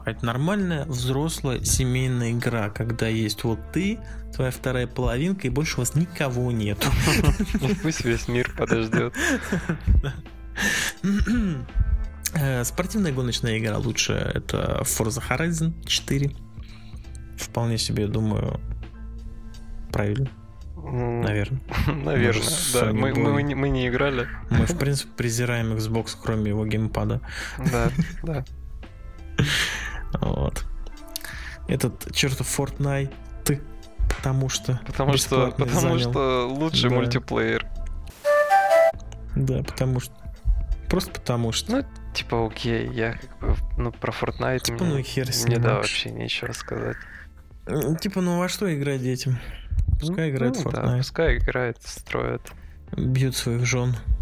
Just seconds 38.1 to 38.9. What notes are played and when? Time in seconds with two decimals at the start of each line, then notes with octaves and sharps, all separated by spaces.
38.25 D5
38.50 G5
38.69 E5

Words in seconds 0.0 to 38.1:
А это нормальная взрослая семейная игра, когда есть вот ты, твоя вторая половинка, и больше у вас никого нету. Пусть весь мир подождет. Э, спортивная гоночная игра лучше это Forza Horizon 4. Вполне себе, думаю, правильно. Наверное. Наверное, да. Мы, мы, не, мы не играли. Мы, в принципе, презираем Xbox, кроме его геймпада. Да, да. Вот. Этот чертов Fortnite, потому что... Потому что, потому занял. что лучший да. мультиплеер.